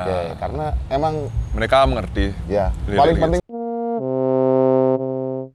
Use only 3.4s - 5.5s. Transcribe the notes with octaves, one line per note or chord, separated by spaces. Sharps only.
A#3
C3
C3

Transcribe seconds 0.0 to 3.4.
Iya. Karena emang Mereka mengerti. ya paling gitu, penting